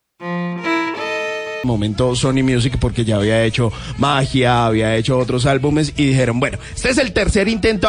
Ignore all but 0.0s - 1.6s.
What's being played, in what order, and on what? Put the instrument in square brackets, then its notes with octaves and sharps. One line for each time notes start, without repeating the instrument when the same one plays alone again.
[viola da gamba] F3
E4 A#4
A4 D#5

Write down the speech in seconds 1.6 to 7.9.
momento Sony Music porque ya había hecho Magia, había hecho otros álbumes y dijeron, bueno, este es el tercer intento